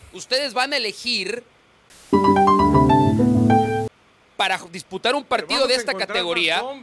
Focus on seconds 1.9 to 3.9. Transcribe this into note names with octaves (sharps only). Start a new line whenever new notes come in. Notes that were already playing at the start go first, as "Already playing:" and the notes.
G3 B5
B5
G3
G5
D4 C6
D2 B5
C3 B5
D2 A5
A2
B3
A2
A4 G5
A4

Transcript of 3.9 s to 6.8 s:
para disputar un partido de esta categoría